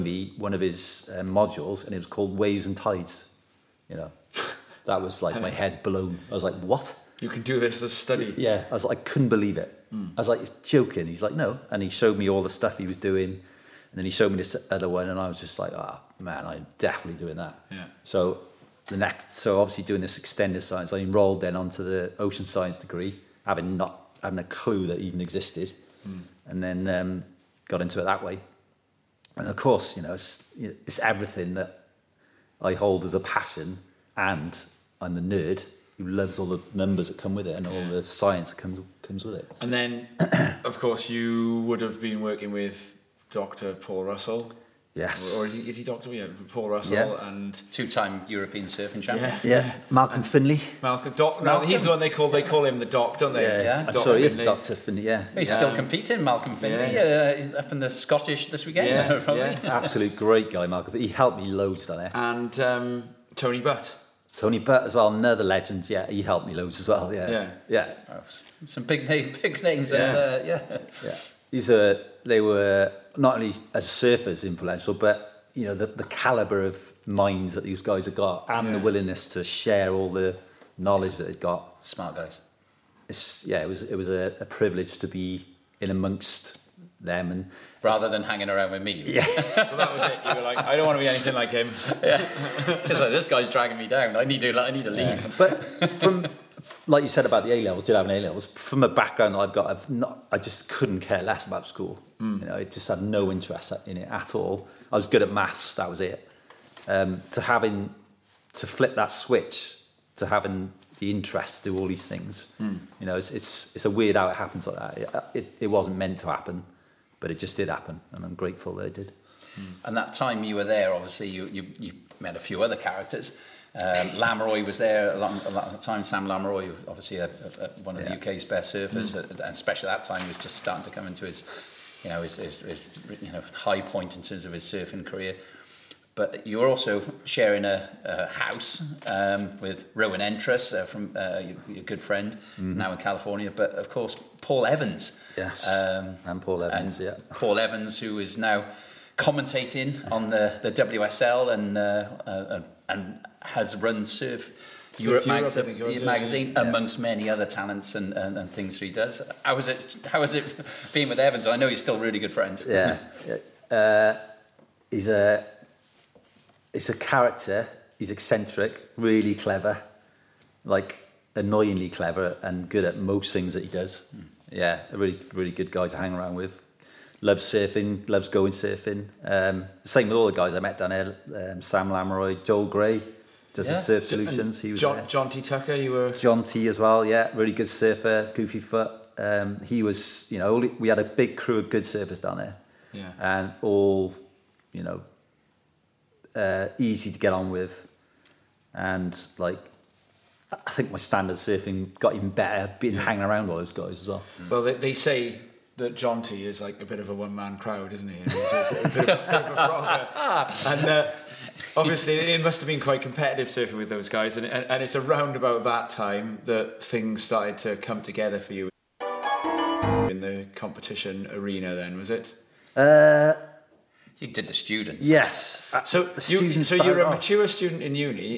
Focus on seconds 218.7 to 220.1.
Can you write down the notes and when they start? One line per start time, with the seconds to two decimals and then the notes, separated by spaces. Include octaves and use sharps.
219.00 B3 G4 D5
219.23 C#3 G#5 C#6
219.44 D3 A#3 E4
219.57 D4 D5 B5
219.82 G#1 D3 C4 G#4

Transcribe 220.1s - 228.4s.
in the competition arena, then, was it? Uh, You did the students. yes. Uh, So, the you, students so you're started a off- mature student in uni,